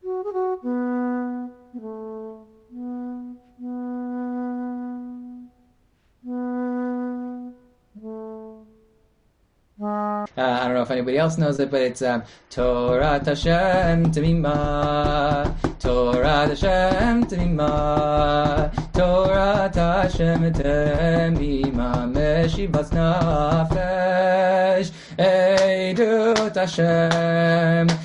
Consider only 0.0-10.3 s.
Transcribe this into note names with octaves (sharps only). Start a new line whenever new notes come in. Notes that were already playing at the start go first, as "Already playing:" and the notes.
F#4
G#4
F#4
B3
B3
A3
B3
B3
B3
G#3
A3
G#3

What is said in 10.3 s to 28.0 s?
Uh, I don't know if anybody else knows it, but it's um, Toras Hashem Tamima, Toras Hashem Tamima, Toras Hashem Tamima, Meshivas Nafesh, Eidut Hashem